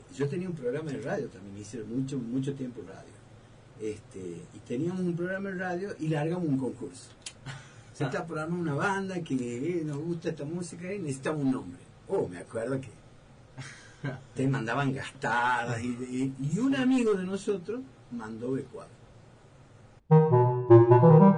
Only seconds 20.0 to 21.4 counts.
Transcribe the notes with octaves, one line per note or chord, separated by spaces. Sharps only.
D#3
B2
A#2
B2
E3
D#3
G3